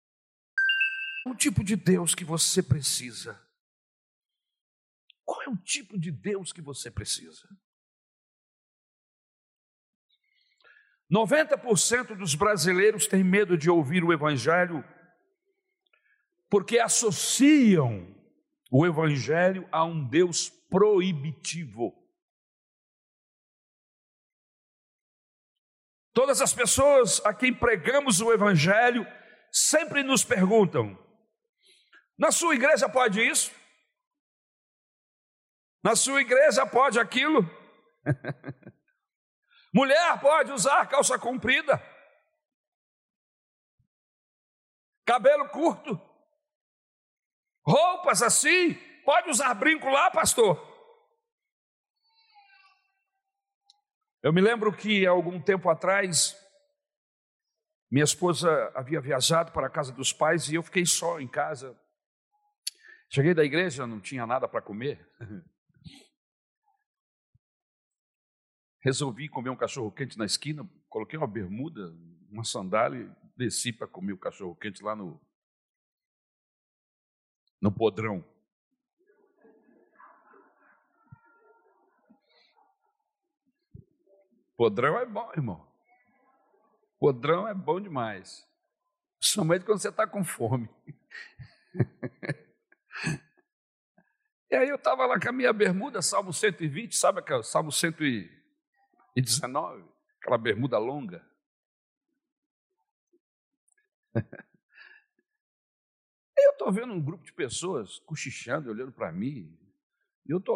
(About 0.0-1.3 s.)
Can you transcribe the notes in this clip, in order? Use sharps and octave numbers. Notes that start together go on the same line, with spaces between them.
G6
F7
E7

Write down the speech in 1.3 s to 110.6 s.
o tipo de Deus que você precisa? Qual é o tipo de Deus que você precisa? 90% dos brasileiros têm medo de ouvir o Evangelho porque associam o Evangelho a um Deus proibitivo. Todas as pessoas a quem pregamos o Evangelho sempre nos perguntam: na sua igreja pode isso? Na sua igreja pode aquilo? Mulher pode usar calça comprida? Cabelo curto? Roupas assim? Pode usar brinco lá, pastor? Eu me lembro que algum tempo atrás, minha esposa havia viajado para a casa dos pais e eu fiquei só em casa. Cheguei da igreja, não tinha nada para comer. Resolvi comer um cachorro quente na esquina, coloquei uma bermuda, uma sandália e desci para comer o cachorro quente lá no no podrão. Podrão é bom, irmão. Podrão é bom demais. Principalmente quando você está com fome. e aí eu estava lá com a minha bermuda, Salmo 120, sabe aquele Salmo 119? Aquela bermuda longa. eu estou vendo um grupo de pessoas cochichando, olhando para mim, e eu estou